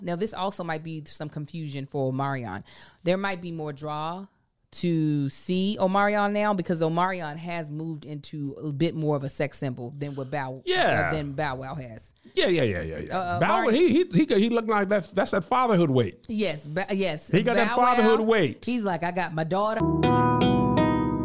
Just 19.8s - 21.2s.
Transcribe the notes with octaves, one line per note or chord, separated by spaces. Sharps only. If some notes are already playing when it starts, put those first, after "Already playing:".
Already playing: D#2 D#3 F#3 E4
A#2 B3
C2 B3
C2 D#4